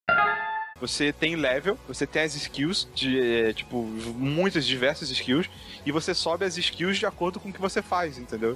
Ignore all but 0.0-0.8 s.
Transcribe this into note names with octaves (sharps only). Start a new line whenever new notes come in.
F5
G#4
A5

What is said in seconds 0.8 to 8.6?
Você tem level, você tem as skills, de, eh, tipo, muitas diversas skills, e você sobe as skills de acordo com o que você faz, entendeu?